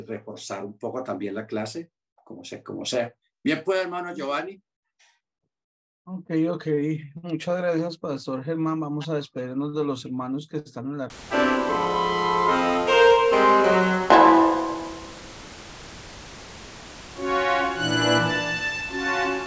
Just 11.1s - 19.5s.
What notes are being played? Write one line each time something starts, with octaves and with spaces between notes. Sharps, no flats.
B2 C4 D4 E4 G4 A4
G#2 F3 A4 B5 C6
F3 C4 A4 D#5 F5
A#4 C5
G3 G#3 C4 C6
F#3
E3 F3 E4
C#4 F4 F#4 C#5
A#2 E3 D4 E4 F#6
A5
C#4 F4 F#4 A5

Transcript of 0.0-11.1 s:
reforzar un poco también la clase, como sea, como sea. Bien, pues, hermano Giovanni. Ok, ok. Muchas gracias, Pastor Germán. Vamos a despedirnos de los hermanos que están en las